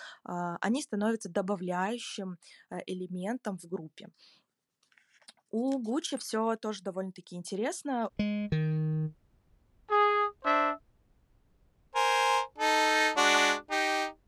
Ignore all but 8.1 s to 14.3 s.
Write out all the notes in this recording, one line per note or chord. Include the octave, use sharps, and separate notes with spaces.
G#3
D#3
G#4
D4 C5 E5
A#4 C5 G#5
D#4 A4
G#3 D4 F#4
D#4 G4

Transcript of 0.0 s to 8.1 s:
они становятся добавляющим э, элементом в группе. У Гуччи все тоже довольно-таки интересно.